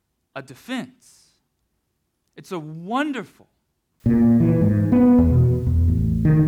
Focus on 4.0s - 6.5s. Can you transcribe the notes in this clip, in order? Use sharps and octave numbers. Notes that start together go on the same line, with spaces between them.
A#2
E3
G#2
B3
E2
B2
E2
A1
D#3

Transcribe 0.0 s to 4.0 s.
a defense, it's a wonderful